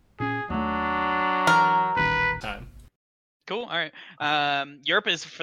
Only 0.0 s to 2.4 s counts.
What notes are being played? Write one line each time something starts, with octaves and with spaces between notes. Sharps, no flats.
A#2 C#4 G#4
D#2 F#3 A3 D4
E3 A#4
D#1 A1 D#2 B4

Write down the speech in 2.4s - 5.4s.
time. Cool. All right. Um, Europe is for